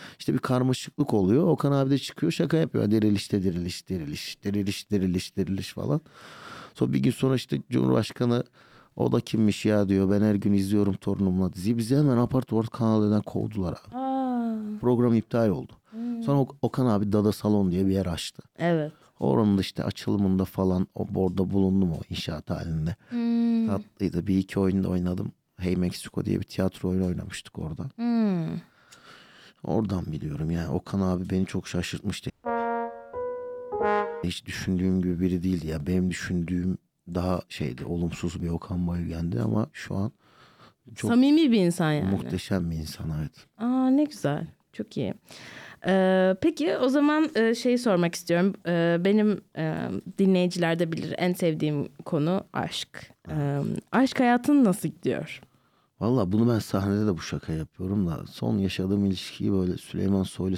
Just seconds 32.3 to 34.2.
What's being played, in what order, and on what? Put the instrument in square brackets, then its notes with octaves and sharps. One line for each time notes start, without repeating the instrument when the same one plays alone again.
[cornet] A#3 [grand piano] C#5
[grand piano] B4
G#4
[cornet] G#3 [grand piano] A#4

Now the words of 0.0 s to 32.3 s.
işte bir karmaşıklık oluyor. Okan abi de çıkıyor şaka yapıyor. Dirilişte diriliş, diriliş, diriliş, diriliş, diriliş falan. Sonra bir gün sonra işte Cumhurbaşkanı o da kimmiş ya diyor. Ben her gün izliyorum torunumla diziyi. Bizi hemen apar topar Kanal D'den kovdular abi. Aa, Program iptal oldu. Sonra Ok- Okan abi Dada Salon diye bir yer açtı. evet. Oranın işte açılımında falan o orada bulundum o inşaat halinde. Hmm. Tatlıydı. Bir iki oyunda oynadım. Hey Mexico diye bir tiyatro oyunu oynamıştık orada. Hmm. Oradan biliyorum yani Okan abi beni çok şaşırtmıştı.